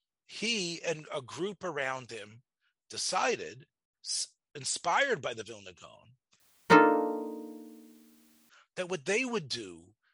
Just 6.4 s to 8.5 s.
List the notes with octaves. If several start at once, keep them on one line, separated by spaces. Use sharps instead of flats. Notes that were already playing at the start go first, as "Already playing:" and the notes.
A#3 D4 D#4 F4 A4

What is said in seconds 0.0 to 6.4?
he and a group around him decided, inspired by the Vilna Gaon,